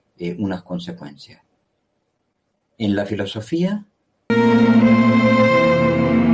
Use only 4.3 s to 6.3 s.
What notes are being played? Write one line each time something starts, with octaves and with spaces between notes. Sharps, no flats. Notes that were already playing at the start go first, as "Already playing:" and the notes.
Already playing: A#2 A3 C4 A#4
C5
F2 C3 E3 A#3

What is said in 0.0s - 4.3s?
eh, unas consecuencias. En la filosofía,